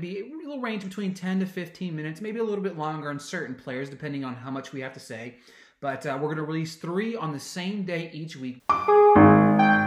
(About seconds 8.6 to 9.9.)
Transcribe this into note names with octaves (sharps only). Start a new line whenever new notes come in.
D6
G#4
G#1
G5